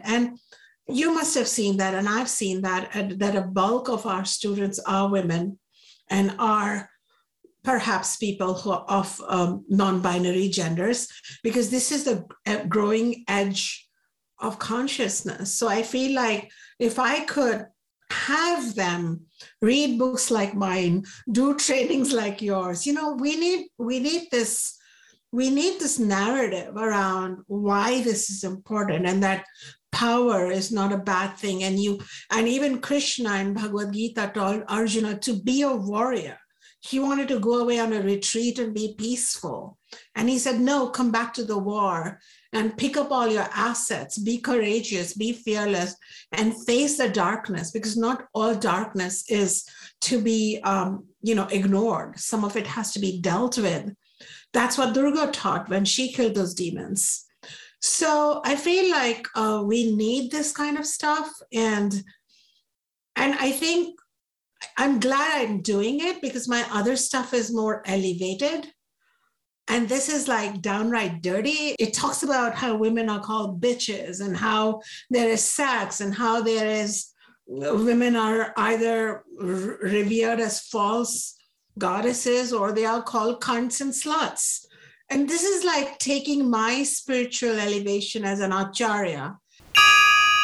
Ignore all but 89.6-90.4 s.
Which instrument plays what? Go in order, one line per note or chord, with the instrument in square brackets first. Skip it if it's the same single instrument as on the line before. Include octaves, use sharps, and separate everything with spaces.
[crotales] D6 D#6 G#6 D7 D#7 F7